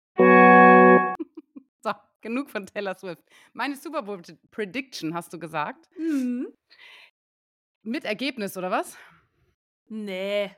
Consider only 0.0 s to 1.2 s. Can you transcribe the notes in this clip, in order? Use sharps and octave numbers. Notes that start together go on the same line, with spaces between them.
F#3 B3 F#4 G#5